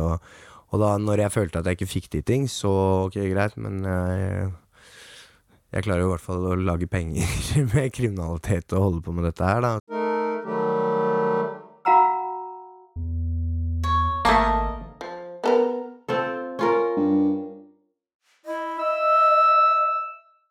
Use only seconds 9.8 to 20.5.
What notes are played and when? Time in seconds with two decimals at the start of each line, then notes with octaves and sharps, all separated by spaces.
9.90 A3 D#4 A#4
10.45 D#3 F#3 G3 A3 G4
11.85 F#4 F5 F#5 A#5 B5 E6
12.96 E2
13.83 C#5
14.25 G#1 A3 A#3 A#4 D#5 A5
15.01 F3
15.44 B3 A4 A#4
16.09 C4 F4 A4
16.59 C#4 F4 A#4
16.97 G2
18.46 E4 D#5
18.79 E5 E6